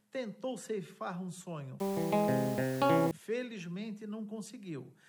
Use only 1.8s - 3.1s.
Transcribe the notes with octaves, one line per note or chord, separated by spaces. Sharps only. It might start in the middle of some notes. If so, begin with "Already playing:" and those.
Already playing: G3
E3
G#3
C3
C3
C#4
E3